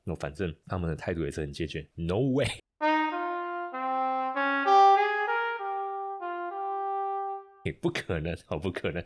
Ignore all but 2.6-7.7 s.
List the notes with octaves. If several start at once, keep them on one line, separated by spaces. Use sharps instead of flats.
D#4
F4
C4
C#4
G4
G#4
A#4
G4
F4
G4